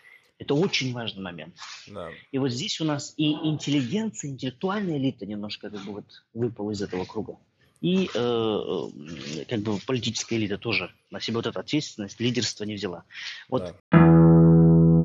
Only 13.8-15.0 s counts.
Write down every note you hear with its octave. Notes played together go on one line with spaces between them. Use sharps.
E2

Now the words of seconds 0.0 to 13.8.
Это очень важный момент. Да. И вот здесь у нас и интеллигенция, интеллектуальная элита немножко как бы вот выпала из этого круга. И э, э как бы политическая элита тоже на себя вот эту ответственность, лидерство не взяла. Вот да.